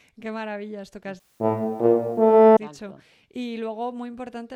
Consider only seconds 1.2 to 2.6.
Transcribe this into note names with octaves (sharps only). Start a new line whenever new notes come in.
A2
A#2
A3